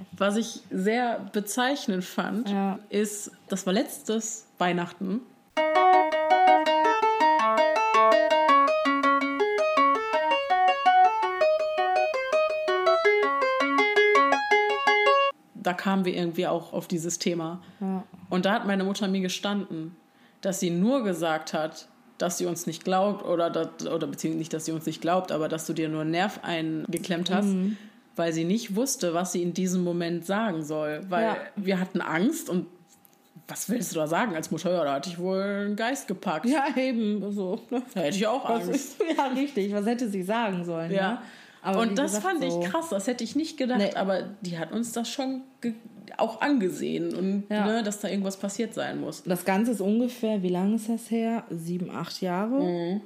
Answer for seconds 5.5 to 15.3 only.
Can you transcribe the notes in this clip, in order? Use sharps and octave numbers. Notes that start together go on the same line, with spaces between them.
D#4
F#4
D#4
D#4
F#4
D#4
D#4
A4
A4
D#4
A3
D#4
A4
A3
D#4
D#4
C#4
D#5
C#4
C#4
C#4
G#4
D#5
C#4
A4
D#4
C#5
F#4
C#5
F#4
A4
F#4
D#5
D#5
F#4
D#5
C5
D#5
D#5
F#4
E5
G#4
C#4
C5
C#4
G#4
G#4
C#4
G#5
G#4
C#5
G#4
C#5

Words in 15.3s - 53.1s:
Da kamen wir irgendwie auch auf dieses Thema. Ja. Und da hat meine Mutter mir gestanden, dass sie nur gesagt hat, dass sie uns nicht glaubt oder, dass, oder beziehungsweise nicht, dass sie uns nicht glaubt, aber dass du dir nur einen Nerv eingeklemmt hast, Mhm. weil sie nicht wusste, was sie in diesem Moment sagen soll. Weil Ja. wir hatten Angst und was willst du da sagen als Mutter? Ja, da hatte ich wohl einen Geist gepackt. Ja, eben. So. Da hätte ich auch Was Angst. ist, ja, richtig. Was hätte sie sagen sollen? Ja. Ne? Aber und das gesagt, fand so- ich krass, das hätte ich nicht gedacht, Nee. aber die hat uns das schon auch angesehen und Ja. ne, dass da irgendwas passiert sein muss. Das Ganze ist ungefähr, wie lange ist das her? Sieben, acht Jahre?